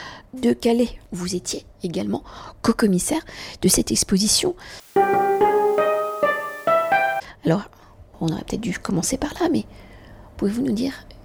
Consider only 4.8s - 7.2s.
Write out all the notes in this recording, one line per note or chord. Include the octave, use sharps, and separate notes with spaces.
G4
G4
G#4
D#5
D5
E5
G5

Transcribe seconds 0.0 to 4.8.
de Calais. Vous étiez également co-commissaire de cette exposition.